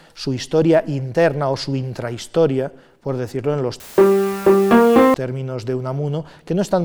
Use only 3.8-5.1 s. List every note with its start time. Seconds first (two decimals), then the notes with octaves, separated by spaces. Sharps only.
3.98 G3
4.46 G3
4.71 A#3
4.96 C4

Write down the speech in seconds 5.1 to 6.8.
términos de Unamuno, que no están